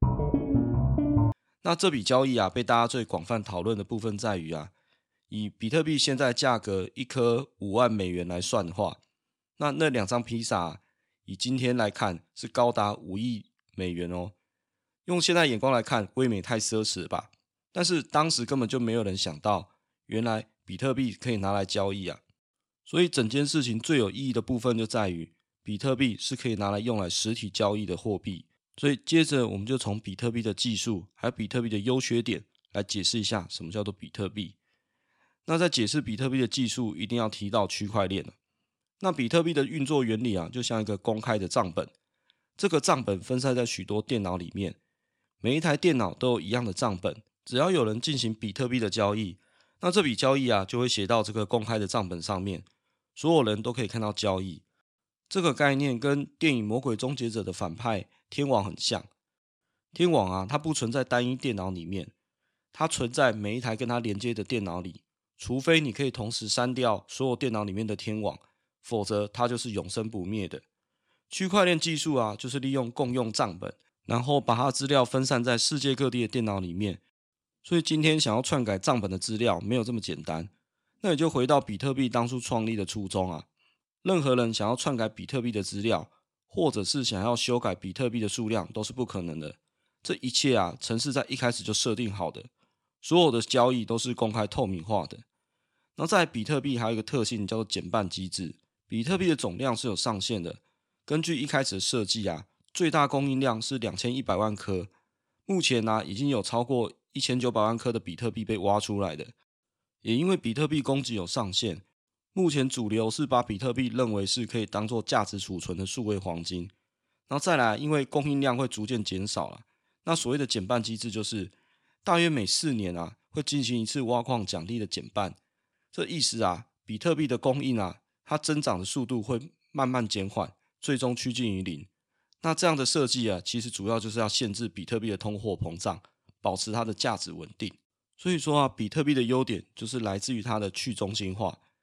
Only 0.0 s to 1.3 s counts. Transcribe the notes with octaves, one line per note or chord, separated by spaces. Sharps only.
B1
D3
C#4
A#2
C2
D4
A2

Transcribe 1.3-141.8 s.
那这笔交易啊，被大家最广泛讨论的部分在于啊，以比特币现在价格一颗五万美元来算的话，那那两张披萨，以今天来看是高达五亿美元哦。用现在眼光来看，未免太奢侈了吧？但是当时根本就没有人想到，原来比特币可以拿来交易啊。所以整件事情最有意义的部分就在于，比特币是可以拿来用来实体交易的货币。所以接着我们就从比特币的技术还有比特币的优缺点来解释一下什么叫做比特币。那在解释比特币的技术，一定要提到区块链。那比特币的运作原理啊，就像一个公开的账本，这个账本分散在许多电脑里面，每一台电脑都有一样的账本。只要有人进行比特币的交易，那这笔交易啊就会写到这个公开的账本上面，所有人都可以看到交易。这个概念跟电影《魔鬼终结者》的反派天网很像。天网啊，它不存在单一电脑里面，它存在每一台跟它连接的电脑里，除非你可以同时删掉所有电脑里面的天网。否则，它就是永生不灭的。区块链技术啊，就是利用共用账本，然后把它资料分散在世界各地的电脑里面。所以，今天想要篡改账本的资料，没有这么简单。那也就回到比特币当初创立的初衷啊。任何人想要篡改比特币的资料，或者是想要修改比特币的数量，都是不可能的。这一切啊，程式在一开始就设定好的，所有的交易都是公开透明化的。那，在比特币还有一个特性叫做减半机制。比特币的总量是有上限的。根据一开始的设计啊，最大供应量是两千一百万颗。目前呢、已经有超过一千九百万颗的比特币被挖出来的。也因为比特币供给有上限，目前主流是把比特币认为是可以当做价值储存的数位黄金。然后再来，因为供应量会逐渐减少了，那所谓的减半机制就是大约每四年啊，会进行一次挖矿奖励的减半。这意思啊，比特币的供应啊。它增长的速度会慢慢减缓，最终趋近于零。那这样的设计啊，其实主要就是要限制比特币的通货膨胀，保持它的价值稳定。所以说啊，比特币的优点就是来自于它的去中心化。